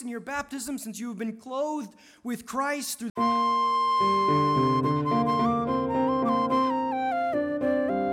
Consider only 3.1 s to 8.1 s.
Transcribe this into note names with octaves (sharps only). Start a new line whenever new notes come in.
A#3 C6
G3
D3
C3
D3 C6
C6
A#3
C6
A#3
D6
C4 C6
A#5
C4
C6
A#3 D6
C6
C4 C6
A#5
G5
F5
D4 D5
C4 D5
G3 F5